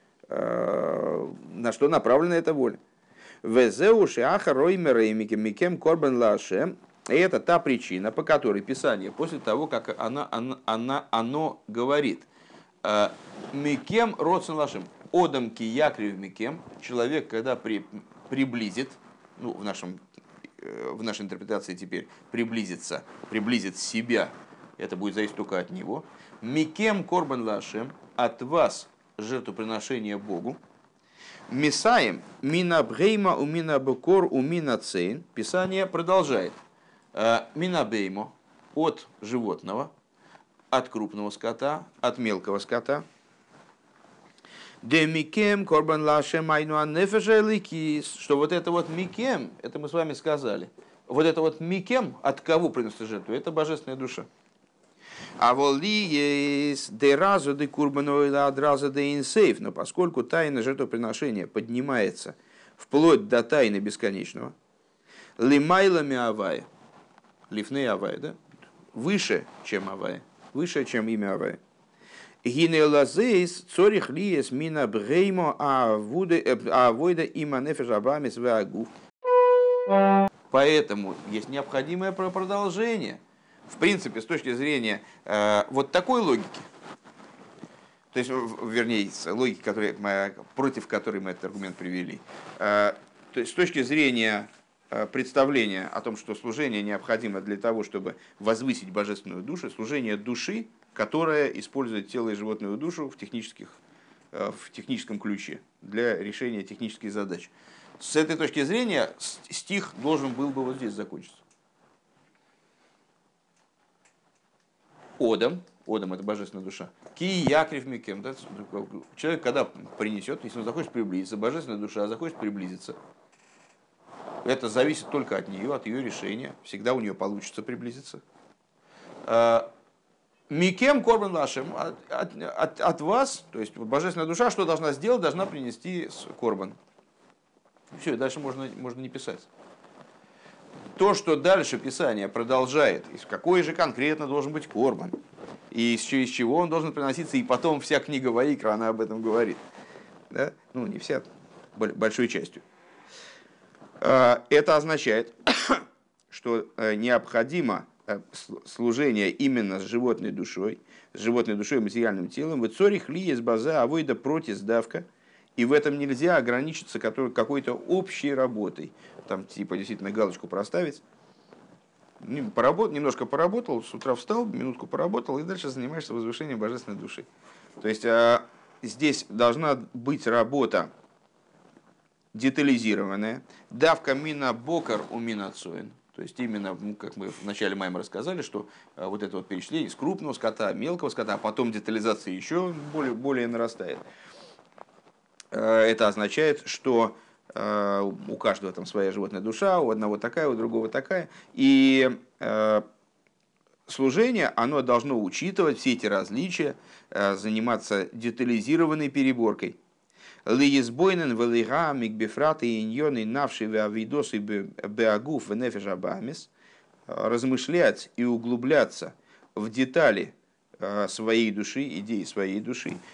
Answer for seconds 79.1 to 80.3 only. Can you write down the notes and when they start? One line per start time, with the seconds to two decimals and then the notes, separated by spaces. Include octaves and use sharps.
79.25 B4
79.88 G3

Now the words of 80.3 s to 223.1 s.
Поэтому есть необходимое продолжение– в принципе, с точки зрения э, вот такой логики, то есть, вернее, логики, которые, против которой мы этот аргумент привели, э, то есть с точки зрения э, представления о том, что служение необходимо для того, чтобы возвысить божественную душу, служение души, которая использует тело и животную душу в, технических, э, в техническом ключе для решения технических задач. с этой точки зрения стих должен был бы вот здесь закончиться. Одам, Одам это божественная душа, ки микем, да? человек когда принесет, если он захочет приблизиться, божественная душа захочет приблизиться, это зависит только от нее, от ее решения, всегда у нее получится приблизиться. А, Микем корбан вашим от, от, от, от вас, то есть божественная душа, что должна сделать, должна принести корбан. Все, дальше можно, можно не писать. То, что дальше Писание продолжает, из какой же конкретно должен быть корбан, и из, из чего он должен приноситься, и потом вся книга Ваикра, она об этом говорит. Да? Ну, не вся, большой частью. А, это означает, что э, необходимо Э, служение именно с животной душой, с животной душой и материальным телом, в цорих ли есть база авойда против сдавка, и в этом нельзя ограничиться какой-то общей работой. Там типа действительно галочку проставить. Поработ, немножко поработал, с утра встал, минутку поработал, и дальше занимаешься возвышением божественной души. То есть а, здесь должна быть работа детализированная. Давка мина бокар у мина то есть именно, ну, как мы в начале майма рассказали, что э, вот это вот перечисление из крупного скота, мелкого скота, а потом детализация еще более, более нарастает. Э, это означает, что э, у каждого там своя животная душа, у одного такая, у другого такая. И служение, оно должно учитывать все эти различия, заниматься детализированной переборкой. Лиезбойнен велига мигбефрат и иньоны навши веавидосы беагуф венефиш абамис размышлять и углубляться в детали э, своей души, идеи своей души